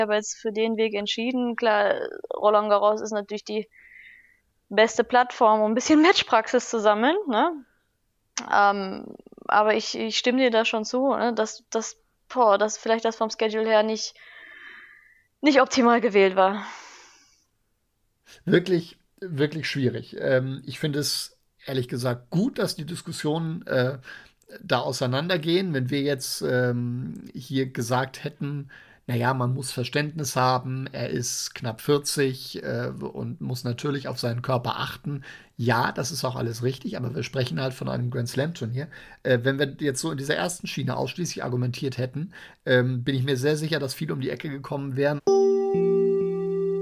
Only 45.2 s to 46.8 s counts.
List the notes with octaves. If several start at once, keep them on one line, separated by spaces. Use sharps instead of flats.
A#3 G4
F3
F3